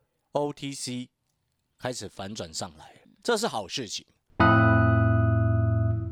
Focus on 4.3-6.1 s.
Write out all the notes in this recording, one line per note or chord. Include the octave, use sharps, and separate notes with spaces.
F2 A2 E4 E5 D#6 F#6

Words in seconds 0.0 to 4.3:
，OTC 开始反转上来，这是好事情。